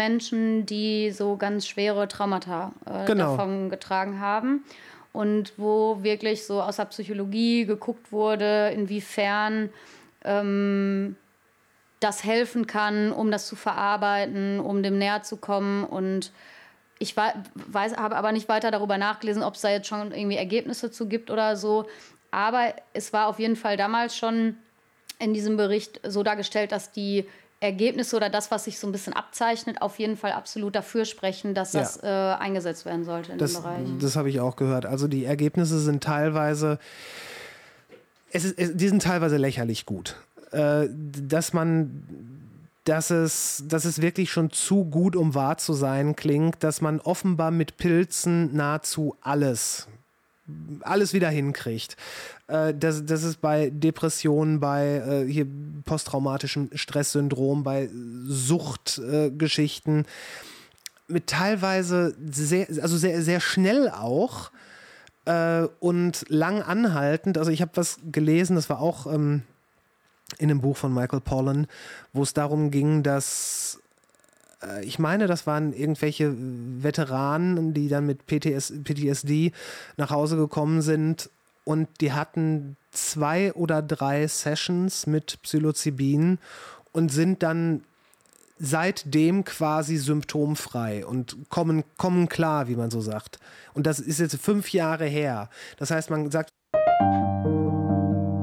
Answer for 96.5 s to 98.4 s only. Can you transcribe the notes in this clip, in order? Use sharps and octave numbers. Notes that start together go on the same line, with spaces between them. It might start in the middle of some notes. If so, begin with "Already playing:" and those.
D#5
F5
G2 G5
G2
D#3
D#3
G2
G2